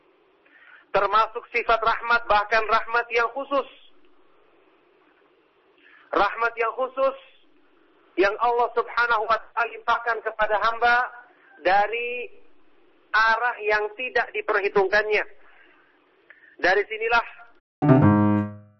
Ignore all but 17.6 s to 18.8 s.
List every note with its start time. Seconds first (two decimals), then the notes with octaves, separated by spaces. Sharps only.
17.82 D3
17.89 C3
17.95 D3
18.02 G#2